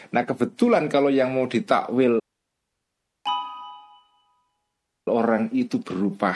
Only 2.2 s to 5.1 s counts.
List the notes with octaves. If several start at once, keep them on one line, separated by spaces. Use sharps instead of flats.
G#5 B5 D#6